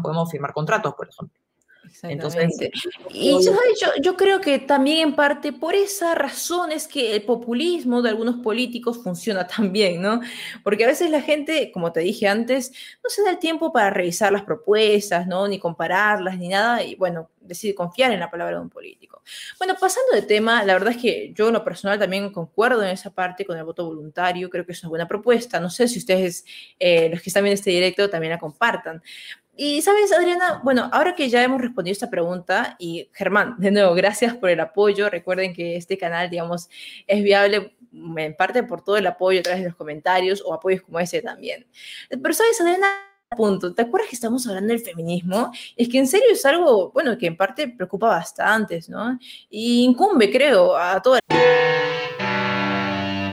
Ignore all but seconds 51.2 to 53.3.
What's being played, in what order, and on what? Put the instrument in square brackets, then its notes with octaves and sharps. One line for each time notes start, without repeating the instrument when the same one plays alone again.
[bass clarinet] D#3 [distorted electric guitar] A4 F#5 [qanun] B4 A5
[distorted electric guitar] G2 [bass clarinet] B2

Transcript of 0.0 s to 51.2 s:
podemos firmar contratos, por ejemplo. Entonces, y yo, yo, creo que también en parte por esa razón es que el populismo de algunos políticos funciona tan bien, ¿no? Porque a veces la gente, como te dije antes, no se da el tiempo para revisar las propuestas, ¿no? Ni compararlas, ni nada, y bueno, decide confiar en la palabra de un político. Bueno, pasando de tema, la verdad es que yo en lo personal también concuerdo en esa parte con el voto voluntario, creo que es una buena propuesta, no sé si ustedes, eh, los que están viendo este directo, también la compartan. Y sabes, Adriana, bueno, ahora que ya hemos respondido esta pregunta, y Germán, de nuevo, gracias por el apoyo. Recuerden que este canal, digamos, es viable en parte por todo el apoyo a través de los comentarios o apoyos como ese también. Pero sabes, Adriana, punto. ¿Te acuerdas que estamos hablando del feminismo? Es que en serio es algo, bueno, que en parte preocupa bastante, ¿no? Y incumbe, creo, a toda